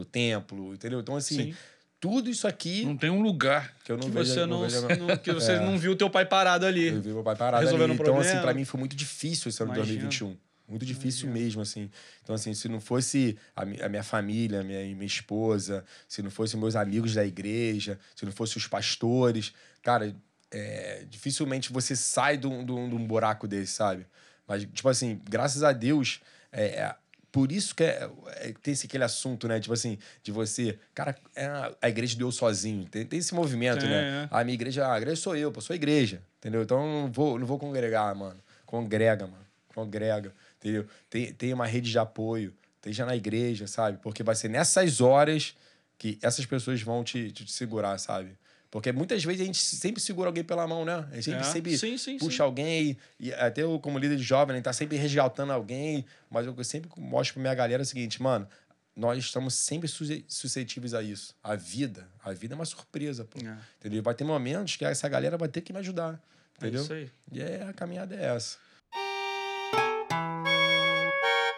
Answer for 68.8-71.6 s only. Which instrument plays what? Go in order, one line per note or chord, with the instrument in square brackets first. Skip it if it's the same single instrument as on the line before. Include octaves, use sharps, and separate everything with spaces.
[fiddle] G4 A#5
[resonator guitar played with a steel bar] A4 G#5
E3
[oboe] C#5 [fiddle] C#6
[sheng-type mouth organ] A#4 G5 [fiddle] C#6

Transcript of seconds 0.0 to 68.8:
templo, entendeu? Então, assim, Sim. Tudo isso aqui Não tem um lugar. que eu não Que vejo... você, não, vejo- não- que você É. não viu o teu pai parado ali. Eu vi meu pai parado Resolvendo ali. um Então, problema. assim, pra mim foi muito difícil esse ano de Imagino. 2021. Muito difícil mesmo, assim. Então, assim, se não fosse a, a minha família, a minha, minha esposa, se não fossem meus amigos da igreja, se não fossem os pastores, cara, é, dificilmente você sai de um, de um- de um buraco desse, sabe? Mas, tipo assim, graças a Deus, é, é por isso que é, é- tem esse, aquele assunto, né? Tipo assim, de você. Cara, é a, igreja deu sozinho. Tem, tem esse movimento, né? é. A minha igreja, a igreja sou eu, pô, sou a igreja, entendeu? Então eu não vou, não vou congregar, mano. Congrega, mano. Congrega, entendeu? Tem, tem uma rede de apoio, esteja na igreja, sabe? Porque vai ser nessas horas que essas pessoas vão te, te, te segurar, sabe? Porque muitas vezes a gente sempre segura alguém pela mão, né? A gente sempre, É. sempre Sim, sim, puxa sim. alguém, e até eu, como líder de jovem, né, tá sempre resgatando alguém, mas eu sempre mostro pra minha galera o seguinte, mano, nós estamos sempre suscetíveis a isso. A vida, a vida é uma surpresa, pô. É. Entendeu? Vai ter momentos que essa galera vai ter que me ajudar, entendeu? isso aí. E é, a caminhada é essa,